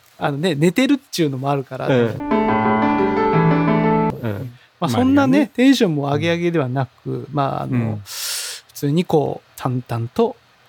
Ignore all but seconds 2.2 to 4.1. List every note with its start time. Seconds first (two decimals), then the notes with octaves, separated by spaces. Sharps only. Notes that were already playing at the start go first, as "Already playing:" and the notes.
Already playing: D4
2.31 A3
2.48 A2
2.65 A2
2.82 D4
2.98 G3
3.17 A4
3.33 E3
3.51 D4
3.67 A3
3.84 A4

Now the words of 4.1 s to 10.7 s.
んまあ、そんなね、ねテンションも上げ上げではなく、まあ、あの、うん普通にこう、淡々と、